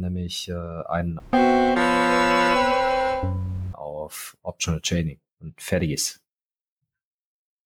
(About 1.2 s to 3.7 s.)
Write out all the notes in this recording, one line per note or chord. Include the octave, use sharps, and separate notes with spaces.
B3 C4 F#4 E5
F3 B4 C#5 E6
C4
F#2